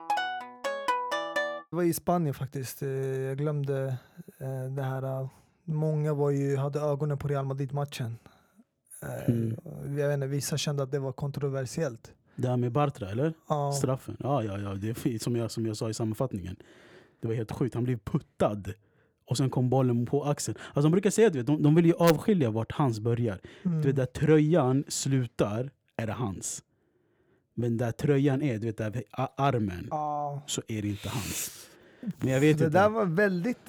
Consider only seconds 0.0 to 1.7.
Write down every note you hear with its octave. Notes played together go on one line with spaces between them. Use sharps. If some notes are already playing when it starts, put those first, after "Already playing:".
Already playing: E3
G#5
B2 F#5
B3
G#3 C#5
B2 B4
E3 D5
B3 D5